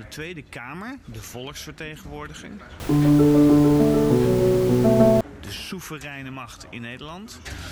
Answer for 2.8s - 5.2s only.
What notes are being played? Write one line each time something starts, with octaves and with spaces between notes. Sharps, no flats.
D3
D4
A4
D4
D3
A4
A3
A4
B2
F#3
F#3
F#3
B2
A3
A3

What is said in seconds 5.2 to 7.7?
de soevereine macht in Nederland,